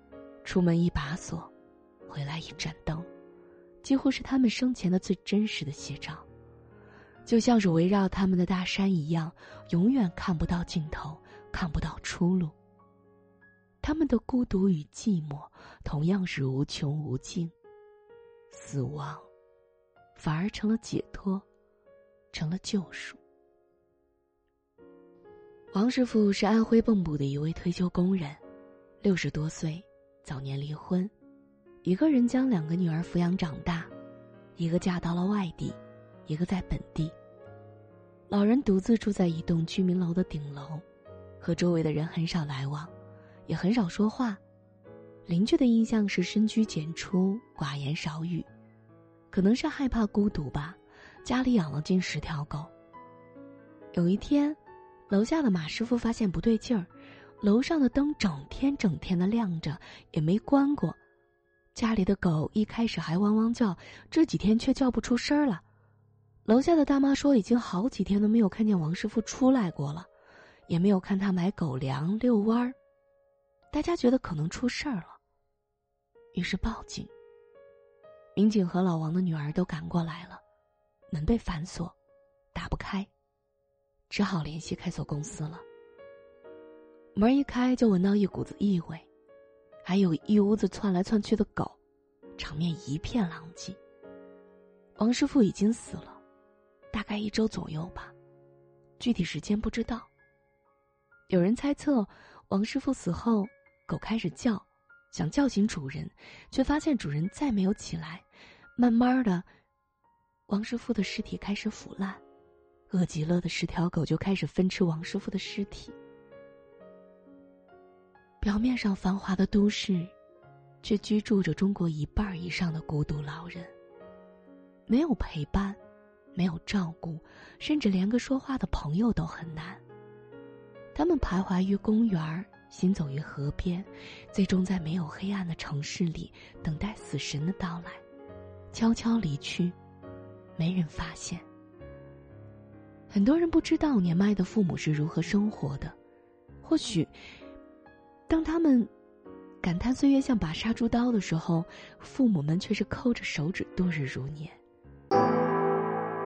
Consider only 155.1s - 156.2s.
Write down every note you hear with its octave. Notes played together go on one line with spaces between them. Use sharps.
A1 A2 E3 B3 E4 G4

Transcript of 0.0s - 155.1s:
出门一把锁，回来一盏灯，几乎是他们生前的最真实的写照，就像是围绕他们的大山一样，永远看不到尽头，看不到出路。他们的孤独与寂寞同样是无穷无尽，死亡反而成了解脱，成了救赎。王师傅是安徽蚌埠的一位退休工人，六十多岁，早年离婚，一个人将两个女儿抚养长大，一个嫁到了外地，一个在本地。老人独自住在一栋居民楼的顶楼，和周围的人很少来往。也很少说话，邻居的印象是深居简出、寡言少语，可能是害怕孤独吧。家里养了近十条狗。有一天，楼下的马师傅发现不对劲儿，楼上的灯整天整天的亮着，也没关过。家里的狗一开始还汪汪叫，这几天却叫不出声了。楼下的大妈说，已经好几天都没有看见王师傅出来过了，也没有看他买狗粮、遛弯儿。大家觉得可能出事儿了，于是报警。民警和老王的女儿都赶过来了，门被反锁，打不开，只好联系开锁公司了。门一开，就闻到一股子异味。还有一屋子窜来窜去的狗，场面一片狼藉。王师傅已经死了，大概一周左右吧，具体时间不知道。有人猜测，王师傅死后，狗开始叫，想叫醒主人，却发现主人再没有起来。慢慢的，王师傅的尸体开始腐烂，饿极了的十条狗就开始分吃王师傅的尸体。表面上繁华的都市，却居住着中国一半以上的孤独老人。没有陪伴，没有照顾，甚至连个说话的朋友都很难。他们徘徊于公园行走于河边，最终在没有黑暗的城市里等待死神的到来，悄悄离去，没人发现。很多人不知道年迈的父母是如何生活的，或许。当他们感叹岁月像把杀猪刀的时候，父母们却是抠着手指度日如年。